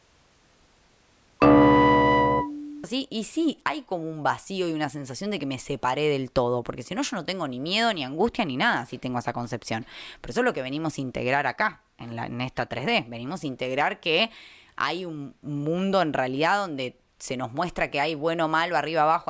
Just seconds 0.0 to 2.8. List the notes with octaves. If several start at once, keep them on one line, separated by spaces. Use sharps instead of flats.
C#2 B2 D4 B5